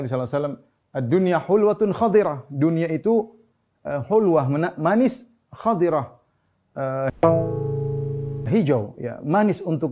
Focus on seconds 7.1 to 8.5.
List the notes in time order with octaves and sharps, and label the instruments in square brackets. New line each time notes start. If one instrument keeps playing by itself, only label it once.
[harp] A2 C#3 [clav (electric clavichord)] E3